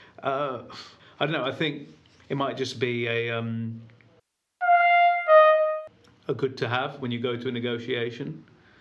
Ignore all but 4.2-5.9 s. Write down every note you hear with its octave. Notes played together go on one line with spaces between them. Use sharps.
F5
D#5